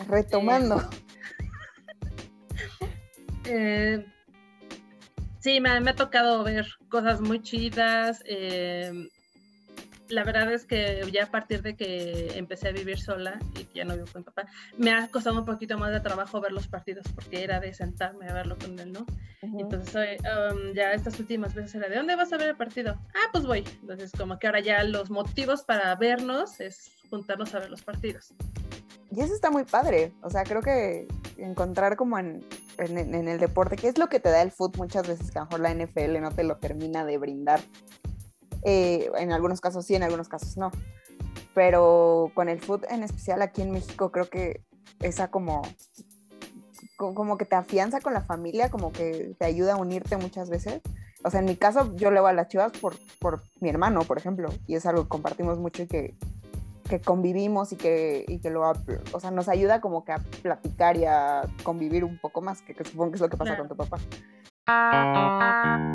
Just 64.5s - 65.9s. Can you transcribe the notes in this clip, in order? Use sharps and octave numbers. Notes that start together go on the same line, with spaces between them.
A#3
C#3
G3
A#3
D#2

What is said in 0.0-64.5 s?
Retomando. Eh, sí, me, me, ha tocado ver cosas muy chidas. Eh, la verdad es que ya a partir de que empecé a vivir sola y ya no vivo con papá, me ha costado un poquito más de trabajo ver los partidos porque era de sentarme a verlo con él, ¿no? Entonces um, ya estas últimas veces era de ¿dónde vas a ver el partido? Ah, pues voy. Entonces como que ahora ya los motivos para vernos es juntarnos a ver los partidos. Y eso está muy padre, o sea, creo que encontrar como en, en, el deporte, que es lo que te da el fútbol muchas veces que a lo mejor la NFL no te lo termina de brindar eh, en algunos casos sí, en algunos casos no. Pero con el food en especial aquí en México creo que esa como, como que te afianza con la familia, como que te ayuda a unirte muchas veces. O sea, en mi caso yo le voy a las chivas por, por mi hermano, por ejemplo, y es algo que compartimos mucho y que, que convivimos y que, y que lo, o sea, nos ayuda como que a platicar y a convivir un poco más, que, supongo que es lo que pasa con tu papá.